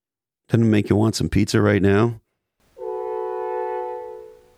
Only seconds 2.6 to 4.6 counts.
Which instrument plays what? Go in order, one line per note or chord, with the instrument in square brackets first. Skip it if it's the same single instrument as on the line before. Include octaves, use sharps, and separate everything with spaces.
[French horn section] F#4 A4 B4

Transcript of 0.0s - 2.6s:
Doesn't make you want some pizza right now?